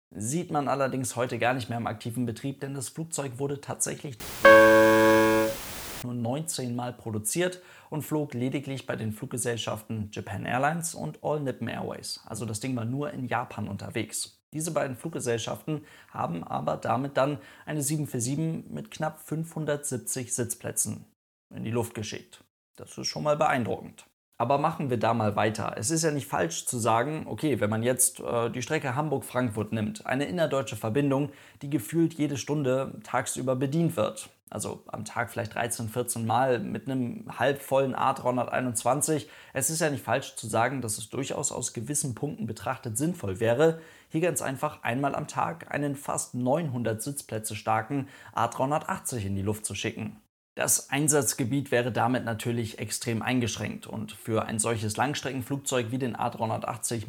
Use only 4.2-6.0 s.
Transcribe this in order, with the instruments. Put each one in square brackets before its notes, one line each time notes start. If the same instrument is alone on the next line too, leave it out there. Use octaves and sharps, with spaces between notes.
[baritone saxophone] A2 [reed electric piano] C#5 G6